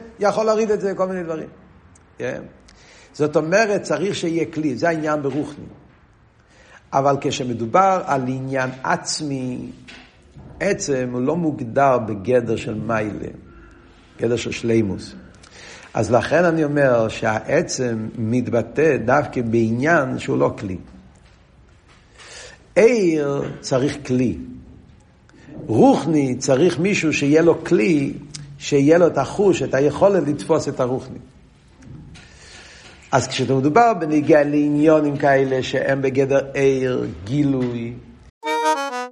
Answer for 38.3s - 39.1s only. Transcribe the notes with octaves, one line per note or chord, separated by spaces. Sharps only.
D#4 A#4
D#4
C#4
B3